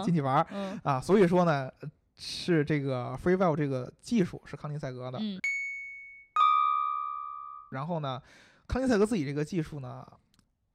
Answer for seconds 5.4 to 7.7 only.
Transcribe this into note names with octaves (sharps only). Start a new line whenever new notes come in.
C#7
D6 D#6